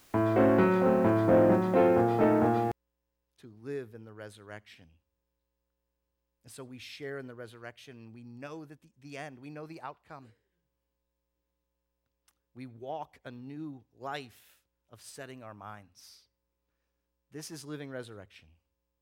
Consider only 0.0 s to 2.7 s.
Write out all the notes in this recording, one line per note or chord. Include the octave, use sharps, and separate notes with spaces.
A2
A3 C#4 F#4 C5
F#3
A3 C4
A2
F3 A3 C4 D#4
F#3
C4 F4 A4
A#2
A3 D#4 A4
A#2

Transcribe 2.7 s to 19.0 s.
to live in the resurrection. And so we share in the resurrection. We know that the, the end, we know the outcome. We walk a new life of setting our minds. This is living resurrection.